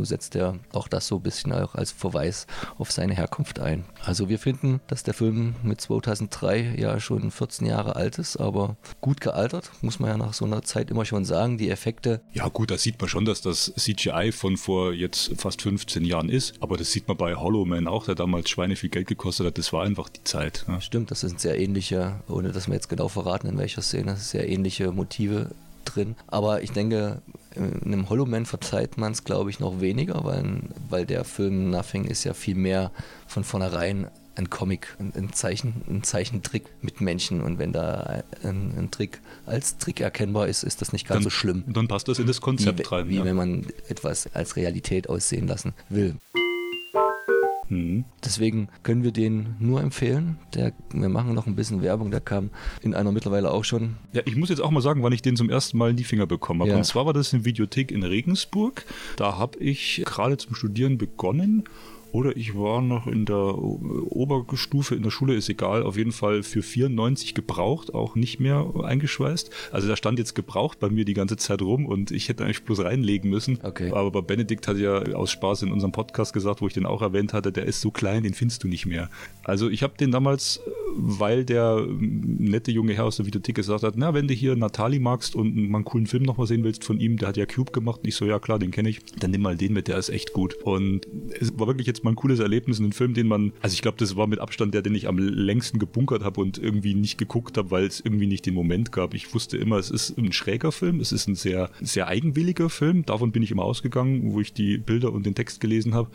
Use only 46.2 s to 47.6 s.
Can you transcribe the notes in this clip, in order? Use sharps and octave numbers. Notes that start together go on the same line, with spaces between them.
F4 D6 C7 F#7
F7
G4 A4 D#5 A5 C6 E6
G6
G4 A#4 F#6
G5